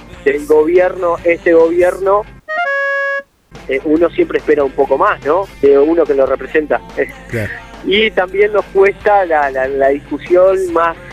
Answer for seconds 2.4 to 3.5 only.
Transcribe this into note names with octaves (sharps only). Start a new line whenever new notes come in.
D#5
F5
C#5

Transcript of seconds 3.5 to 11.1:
eh, uno siempre espera un poco más, ¿no? De uno que lo representa. Y también nos cuesta la, la, discusión más